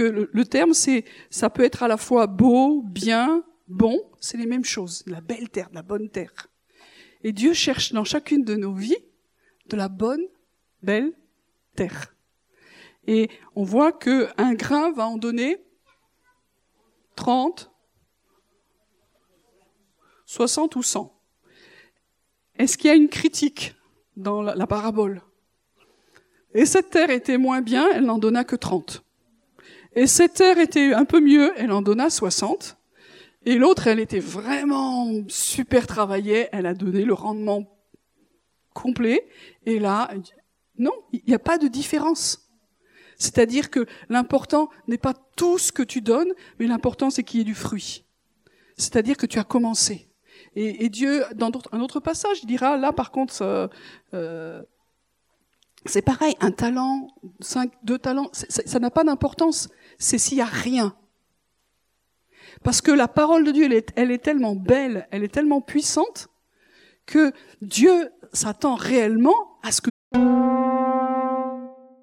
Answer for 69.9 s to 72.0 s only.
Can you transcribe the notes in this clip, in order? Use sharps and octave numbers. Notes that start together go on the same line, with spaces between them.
B3 C4